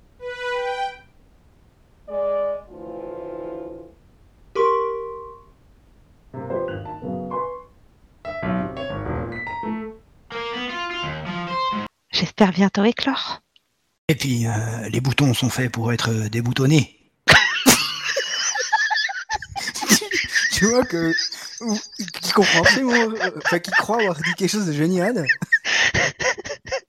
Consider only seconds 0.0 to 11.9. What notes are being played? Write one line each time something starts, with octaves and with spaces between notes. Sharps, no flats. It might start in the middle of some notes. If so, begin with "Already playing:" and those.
B4
G5
G#3 D5
D2 A2 E3 F3 F4
G4 A#4 C6 C#6
C3 A#3
F3 G4 B4 C5
G#1 D#2 F#6 F7
A5
F#2 C#3 B3
B4 G#5 C6 C#6
E5
B1
C3
C#5
G#1
E1
A#2
B6
A#5
A3
A#3
B3
F4
F4
D#2
F3
C5
G#2